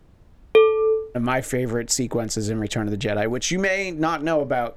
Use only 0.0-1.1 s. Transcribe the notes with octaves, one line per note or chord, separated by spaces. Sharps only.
A4